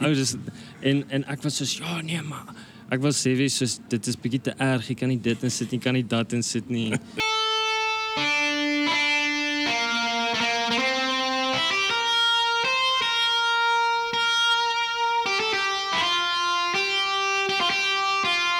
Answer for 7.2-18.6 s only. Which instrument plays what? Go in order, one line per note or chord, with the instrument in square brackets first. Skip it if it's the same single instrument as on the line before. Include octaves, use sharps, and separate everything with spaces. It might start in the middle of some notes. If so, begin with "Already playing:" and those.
Already playing: [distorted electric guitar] A4
D4
E4
D4
A#3
A3
A#3
A#3
C4
E4
G4
A#4
C5
A#4
A#4
G4
A4
G4
E4
F4
G4
G4
F4
G4
F4